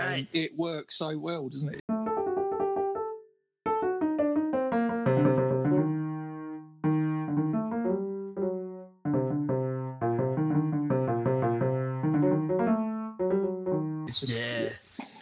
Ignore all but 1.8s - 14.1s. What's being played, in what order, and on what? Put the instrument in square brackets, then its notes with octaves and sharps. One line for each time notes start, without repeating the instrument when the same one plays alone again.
[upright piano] A3
A4
G4
F#4
G4
A4
G4
G4
A4
A4
F#4
D#4
D4
D#4
C4
A#3
A#3
C3
D3
C3
C3
C3
D3
F#3
D#3
D#3
D3
D#3
A3
A#3
F#3
G3
G3
F#3
D3
C3
D3
C3
A#2
C3
D#3
D3
D#3
D3
C3
A#2
C3
A#2
C3
D#3
D3
F#3
D#3
F#3
A#3
A3
F#3
G3
F#3
F#3
D#3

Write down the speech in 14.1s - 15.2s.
It's just Yeah.